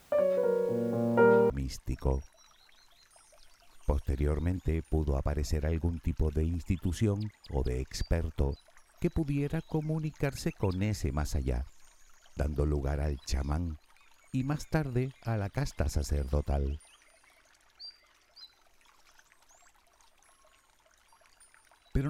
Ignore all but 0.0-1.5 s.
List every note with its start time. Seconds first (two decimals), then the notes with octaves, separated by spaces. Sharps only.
0.12 D5
0.18 F#3 C#5
0.37 B4
0.43 F#3 A#4
0.69 A#2
0.93 A#2
1.17 G3 A#4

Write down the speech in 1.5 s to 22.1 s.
místico. Posteriormente pudo aparecer algún tipo de institución o de experto que pudiera comunicarse con ese más allá, dando lugar al chamán, y más tarde a la casta sacerdotal. Pero